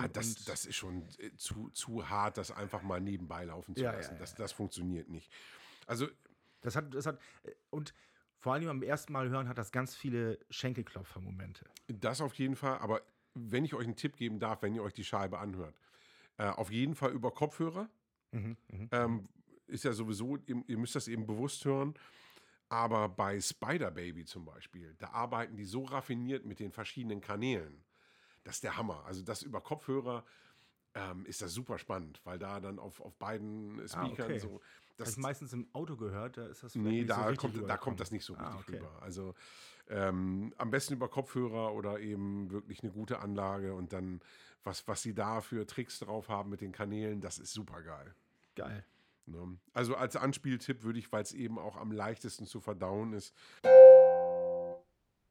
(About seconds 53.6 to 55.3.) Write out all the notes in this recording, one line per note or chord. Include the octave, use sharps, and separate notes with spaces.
F2 F3 C5 F#5 G5